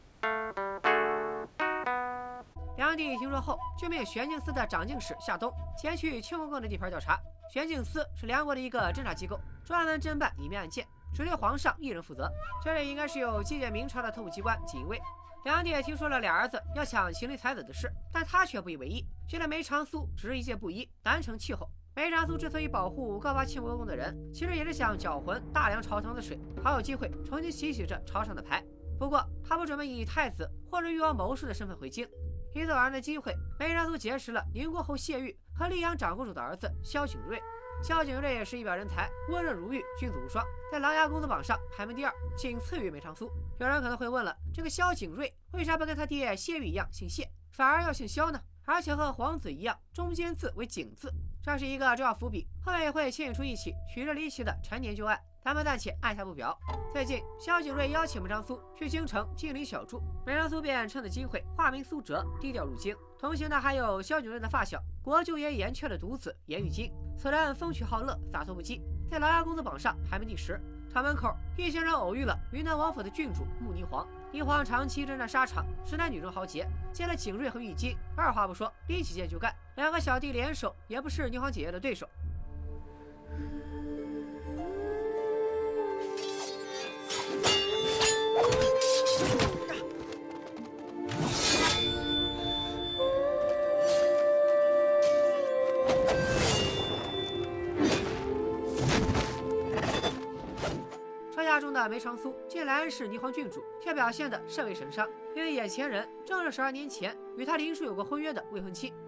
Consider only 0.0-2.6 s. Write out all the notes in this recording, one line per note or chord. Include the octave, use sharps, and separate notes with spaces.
A3 F5
G3
D3 A3 F#4 G#4 A4
D#4 F#4
B3